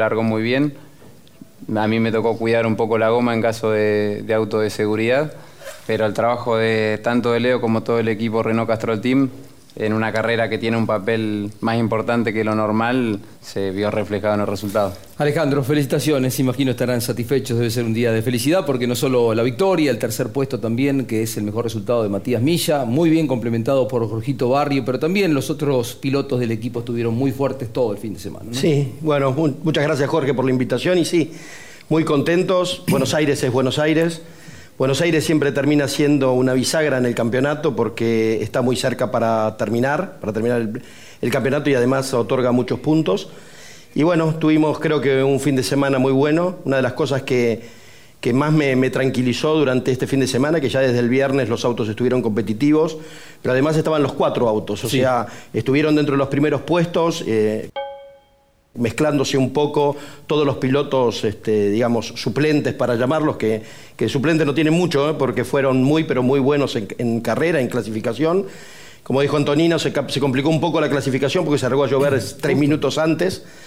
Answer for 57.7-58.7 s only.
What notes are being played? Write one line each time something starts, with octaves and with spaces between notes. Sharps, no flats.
C#5 G#5